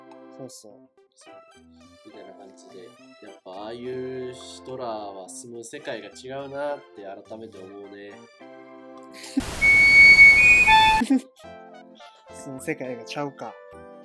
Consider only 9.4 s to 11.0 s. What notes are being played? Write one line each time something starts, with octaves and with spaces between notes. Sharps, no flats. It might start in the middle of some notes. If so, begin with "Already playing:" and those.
C#7
D#7
A5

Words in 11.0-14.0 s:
その世界がちゃうか。